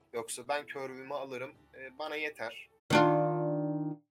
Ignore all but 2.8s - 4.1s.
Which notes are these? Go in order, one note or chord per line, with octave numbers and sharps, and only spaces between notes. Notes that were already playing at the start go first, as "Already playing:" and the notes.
D#3 D4 F4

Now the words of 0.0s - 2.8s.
Yoksa ben curve'ümü alırım, ee, bana yeter.